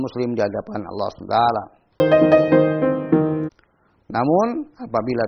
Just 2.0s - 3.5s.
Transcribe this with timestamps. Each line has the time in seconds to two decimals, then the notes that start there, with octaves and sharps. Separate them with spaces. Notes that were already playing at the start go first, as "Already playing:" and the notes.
Already playing: D#3 C5
2.12 D#5
2.21 D#3
2.32 D#5
2.52 D#3 C5
2.82 C4
3.12 D#3